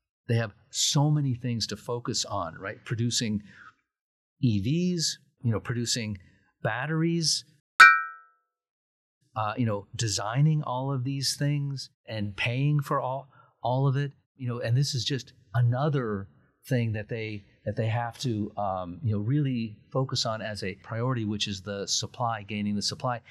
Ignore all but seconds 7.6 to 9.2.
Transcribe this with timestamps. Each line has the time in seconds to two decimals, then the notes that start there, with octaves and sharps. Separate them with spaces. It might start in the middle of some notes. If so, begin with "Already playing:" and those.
7.80 E6 F#6 G6 A#6 D7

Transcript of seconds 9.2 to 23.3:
uh, you know, designing all of these things and paying for all all of it, you know, and this is just another thing that they that they have to um, you know really focus on as a priority, which is the supply, gaining the supply.